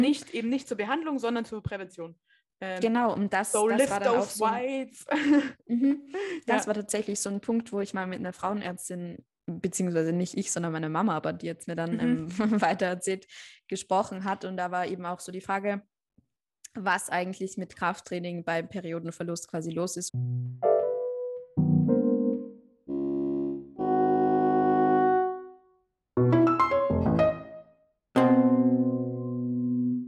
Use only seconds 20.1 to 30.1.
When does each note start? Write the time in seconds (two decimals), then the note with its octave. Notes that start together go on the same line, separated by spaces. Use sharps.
20.14 B2
20.63 G4 A4 B4 D5 E5 F5
20.83 B4
21.57 G2 D#3 F#3 B3
21.85 G#3 A#3 B3 D4 A#4 C5
22.88 C#2
23.78 G#1 F#4
26.17 B2
26.32 E4
26.47 E6
26.60 C6
26.71 C#5
26.90 F1
27.06 A1
27.19 D#5
28.16 B2 C4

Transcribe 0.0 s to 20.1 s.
nicht eben nicht zur Behandlung, sondern zur Prävention. Ähm, genau, und das, so das lift war dann those so, mhm. Das ja. war tatsächlich so ein Punkt, wo ich mal mit einer Frauenärztin beziehungsweise nicht ich, sondern meine Mama, aber die jetzt mir dann mhm. ähm, weiter erzählt, gesprochen hat. Und da war eben auch so die Frage, was eigentlich mit Krafttraining beim Periodenverlust quasi los ist.